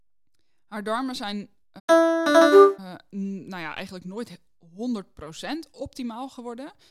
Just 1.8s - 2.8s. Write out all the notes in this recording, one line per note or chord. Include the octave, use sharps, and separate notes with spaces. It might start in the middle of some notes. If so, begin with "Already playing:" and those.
E4
D4
E4
D4
G4